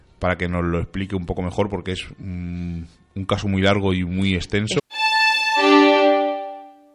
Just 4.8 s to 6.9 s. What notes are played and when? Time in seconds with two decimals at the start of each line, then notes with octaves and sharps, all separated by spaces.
4.95 A5
5.56 D4 G4